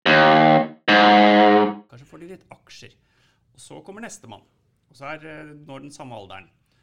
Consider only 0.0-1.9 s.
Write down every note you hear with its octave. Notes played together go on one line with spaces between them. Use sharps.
D#2
G#2